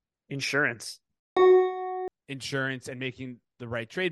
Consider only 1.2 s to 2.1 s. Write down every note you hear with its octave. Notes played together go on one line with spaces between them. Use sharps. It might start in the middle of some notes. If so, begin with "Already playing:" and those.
F#4 F#5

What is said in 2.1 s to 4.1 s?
insurance and making the right trade.